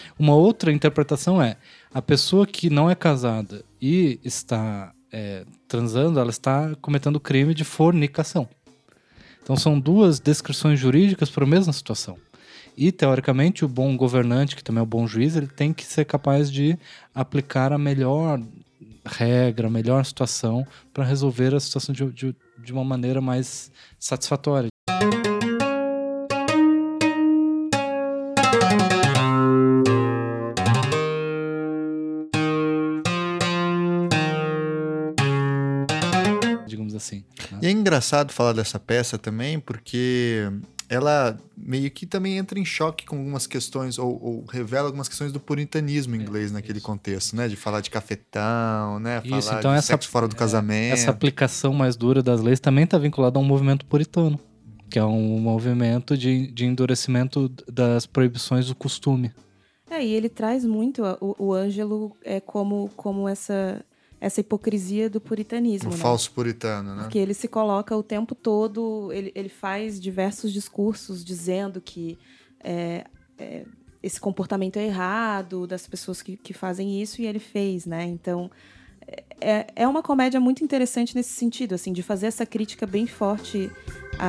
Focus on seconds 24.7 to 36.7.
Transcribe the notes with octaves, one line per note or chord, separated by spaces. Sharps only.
F#3
G#3
A#3
G#3
A#3
C#4
C#4
D#4
D#4
C#4
C#4
C4
A#3
F#3
G#3
F#3
F#3
C#3
C3
A#2
F#2
A#2
C3
C#3
D#3
D#3
F3
F3
D#3
C#3
D#3
F3
F#3
G#3
A#3